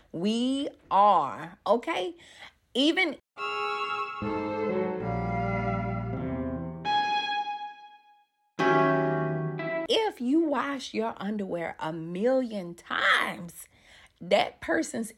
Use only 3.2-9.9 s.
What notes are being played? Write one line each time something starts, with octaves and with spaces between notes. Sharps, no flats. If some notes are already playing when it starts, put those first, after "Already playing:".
G#4 C#6 E6 F6
G#2 A4 C5
F#3
A#1 G3 F5
E2 C3
G#5
E2 D#3 F#3 C#4 G4 E5
E4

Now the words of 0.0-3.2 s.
We are, okay? Even